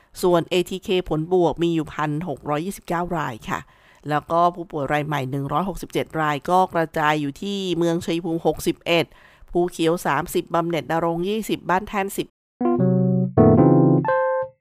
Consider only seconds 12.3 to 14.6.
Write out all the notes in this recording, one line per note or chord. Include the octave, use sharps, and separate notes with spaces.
B3 F4
C3 F#3
F#2 A#2 D#3 A3 B3
C#3 E3 C4 D#4 F4 F#4
C5 A5